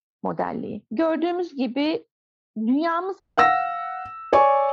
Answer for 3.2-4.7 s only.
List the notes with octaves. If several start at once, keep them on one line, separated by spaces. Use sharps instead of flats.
F5 F#5 E6 A#6
C#5 D5 G#5 C#6